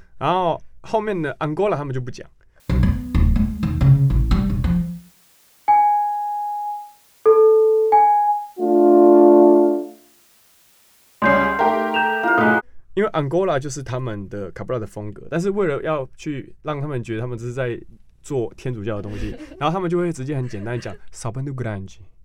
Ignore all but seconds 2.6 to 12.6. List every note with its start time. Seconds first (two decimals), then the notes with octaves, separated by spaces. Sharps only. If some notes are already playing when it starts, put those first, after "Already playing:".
2.69 B1
2.83 B3
3.14 D1
3.36 G#3
3.63 D#2
3.81 C#3
4.10 A1
4.31 G3
4.50 D#1
4.64 F3
5.68 G#5
7.26 A4
7.92 G#5
8.59 A3 D4 F4
11.22 C#2 G3 C#4 C6 G6 C7
11.59 A3 D#4 G4 A#4
11.94 A4 G6 E7 F7
12.23 A#3 D4 E4 F4 F5
12.38 A2 F#3 G#3 D#6 F#6 B6